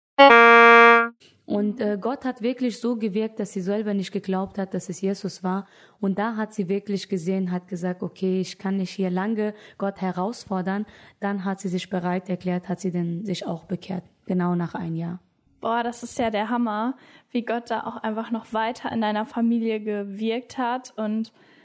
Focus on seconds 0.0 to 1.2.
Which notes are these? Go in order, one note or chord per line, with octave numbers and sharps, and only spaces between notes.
C#4
A#3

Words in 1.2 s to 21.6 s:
Und äh, Gott hat wirklich so gewirkt, dass sie selber nicht geglaubt hat, dass es Jesus war. Und da hat sie wirklich gesehen, hat gesagt, okay, ich kann nicht hier lange Gott herausfordern. Dann hat sie sich bereit erklärt, hat sie denn sich auch bekehrt, genau nach ein Jahr. Boah, das ist ja der Hammer, wie Gott da auch einfach noch weiter in deiner Familie gewirkt hat und